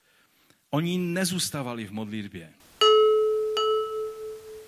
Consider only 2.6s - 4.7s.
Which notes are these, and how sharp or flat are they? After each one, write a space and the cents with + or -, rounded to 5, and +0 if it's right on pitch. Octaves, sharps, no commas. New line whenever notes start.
A4 -35
A4 -20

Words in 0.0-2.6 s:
Oni nezůstávali v modlitbě.